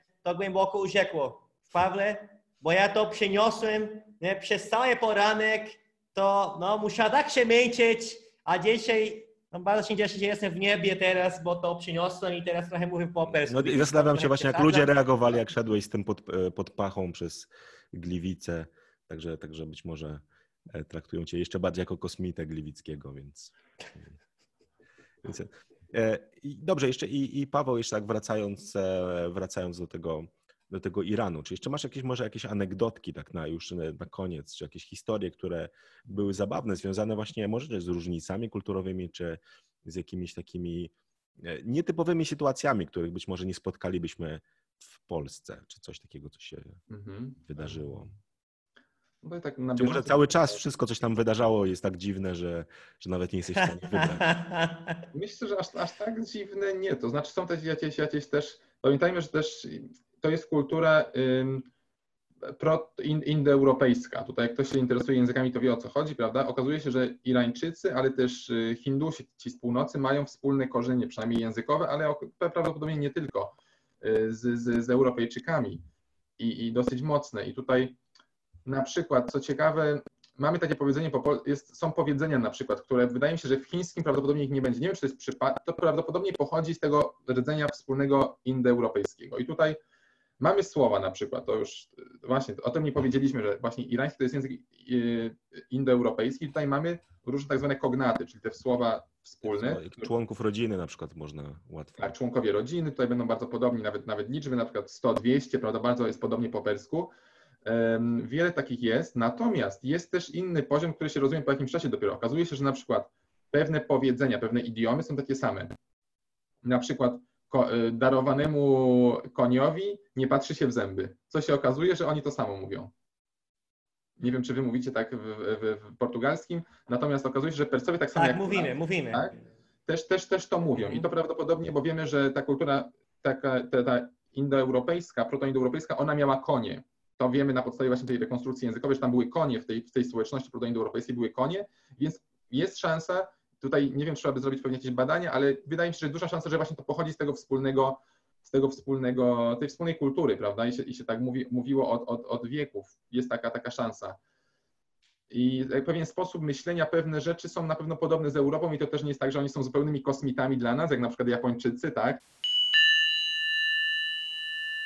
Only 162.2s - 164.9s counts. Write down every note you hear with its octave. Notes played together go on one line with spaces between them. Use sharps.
F#7
A6 F7 F#7